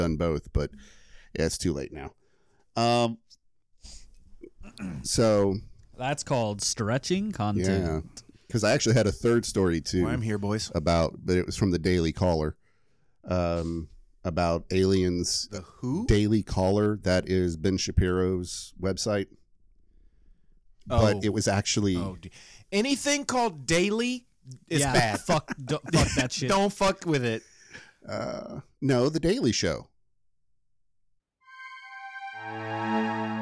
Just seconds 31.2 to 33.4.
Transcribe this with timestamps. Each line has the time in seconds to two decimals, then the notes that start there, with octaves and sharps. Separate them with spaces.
31.40 C6 G6 C#7
31.81 G5
32.31 A2 A3 G#5 A#5